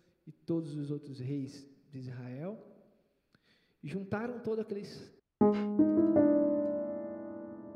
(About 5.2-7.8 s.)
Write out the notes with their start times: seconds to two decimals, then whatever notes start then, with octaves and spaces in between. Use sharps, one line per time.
5.41 G#3
5.79 D#4
5.97 E4
6.16 D4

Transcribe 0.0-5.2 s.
e todos os outros reis de Israel. Juntaram todos aqueles,